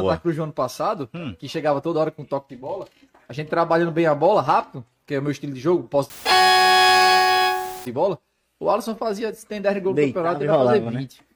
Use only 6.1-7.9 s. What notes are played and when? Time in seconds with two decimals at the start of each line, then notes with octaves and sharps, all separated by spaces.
6.26 F#4 G#5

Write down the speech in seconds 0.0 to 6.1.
Santa Cruz do ano passado, hum. que chegava toda hora com toque de bola. A gente trabalhando bem a bola, rápido, que é o meu estilo de jogo, posse